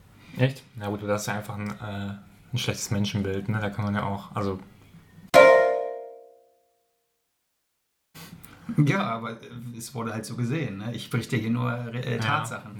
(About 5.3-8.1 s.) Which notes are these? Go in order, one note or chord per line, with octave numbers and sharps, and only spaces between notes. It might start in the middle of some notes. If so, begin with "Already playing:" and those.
F4 A#4 C5 D5 E5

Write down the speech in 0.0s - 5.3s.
Ne? Echt? Na gut, das ist ja einfach ein, äh, ein schlechtes Menschenbild, ne? Da kann man ja auch, also